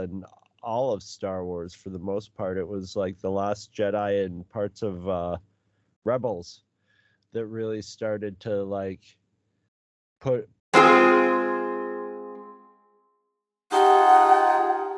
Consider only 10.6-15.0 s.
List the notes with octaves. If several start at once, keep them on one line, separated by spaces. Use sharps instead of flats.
G#3 C4 F4 G#4
D#4 F4 G4 G#4 F#5 G5 A5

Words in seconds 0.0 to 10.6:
in all of Star Wars for the most part it was like the last Jedi and parts of uh Rebels that really started to like put